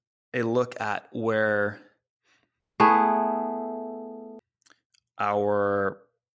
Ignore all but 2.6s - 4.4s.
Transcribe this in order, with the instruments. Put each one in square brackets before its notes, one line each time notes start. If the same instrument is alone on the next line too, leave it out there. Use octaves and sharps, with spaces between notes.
[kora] A3 B3 E4 G#4